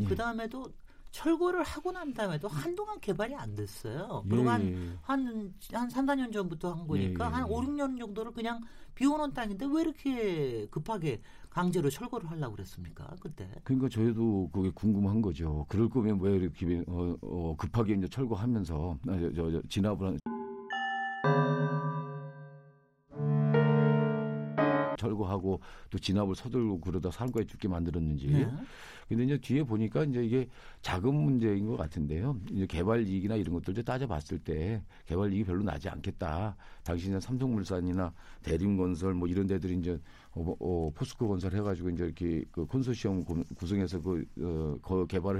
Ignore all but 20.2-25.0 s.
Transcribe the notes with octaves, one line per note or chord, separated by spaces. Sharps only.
A#3
G5 A6
D3 D#3 G#4 B5 D6 G6
D3 A3
A#4
D3 C#4 D#5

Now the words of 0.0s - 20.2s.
그 다음에도 철거를 하고 난 다음에도 한동안 개발이 안 됐어요. 예, 그리고 한, 예. 한, 한 3, 4년 전부터 한 거니까 예, 예, 한 예. 5, 6년 정도를 그냥 비워놓은 땅인데 왜 이렇게 급하게 강제로 철거를 하려고 그랬습니까? 그때. 그러니까 저희도 그게 궁금한 거죠. 그럴 거면 왜 이렇게 어, 어, 급하게 이제 철거하면서 아, 저, 저, 저 진압을 한-